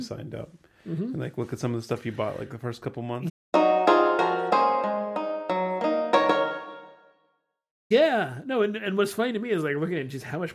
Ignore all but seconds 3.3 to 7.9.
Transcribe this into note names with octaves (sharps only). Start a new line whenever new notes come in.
F#3 D#4 F#4
C4 D#4 F4 G#4
F3 F#4 A#4
A#3 C#4 G#4 C5
G#3
D#4
F#3
A#3 D#4
D#3 A#4 C#5
A#4 C#5